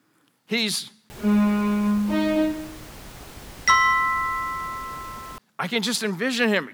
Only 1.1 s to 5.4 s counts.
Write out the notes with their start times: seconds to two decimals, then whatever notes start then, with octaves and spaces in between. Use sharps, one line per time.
1.22 G#3
2.08 D#4
3.68 C6 E6 B6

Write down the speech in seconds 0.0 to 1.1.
He's,